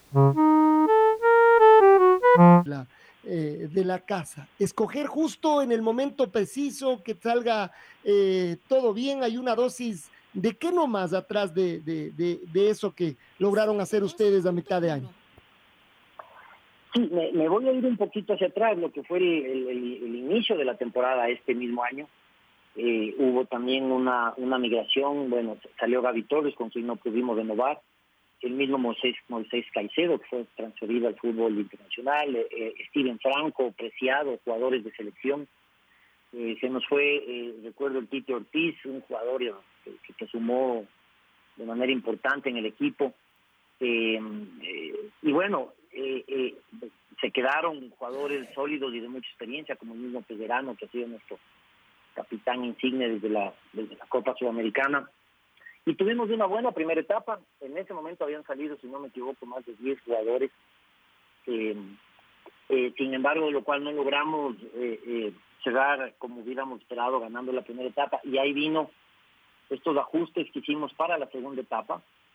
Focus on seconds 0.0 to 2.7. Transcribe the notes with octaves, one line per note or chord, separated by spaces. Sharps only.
C#3
D#4
A4
A#4
A4
G4
F#4
B4
F3